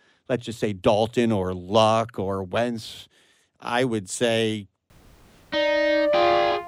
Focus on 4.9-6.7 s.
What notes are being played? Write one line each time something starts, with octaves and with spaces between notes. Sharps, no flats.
D#4 D5
F4 G#4 G5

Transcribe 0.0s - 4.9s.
let's just say Dalton or Luck or Wentz, I would say